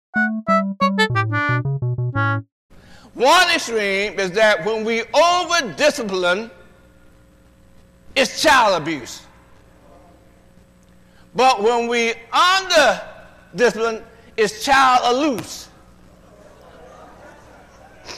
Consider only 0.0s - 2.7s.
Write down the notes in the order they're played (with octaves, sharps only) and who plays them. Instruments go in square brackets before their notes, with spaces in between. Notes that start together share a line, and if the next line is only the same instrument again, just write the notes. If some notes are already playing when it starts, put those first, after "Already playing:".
[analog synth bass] A3 [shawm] F#5
[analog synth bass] G3 [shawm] E5
[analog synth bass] G3 [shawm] C#5
[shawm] A4
[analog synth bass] B2
[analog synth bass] A2 [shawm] G4
[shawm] D4
[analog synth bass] B2
C#3
B2
B2
[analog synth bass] A2 [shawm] C#4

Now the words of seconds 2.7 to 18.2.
One extreme is that when we over discipline, it's child abuse. But when we under discipline, it's child loose.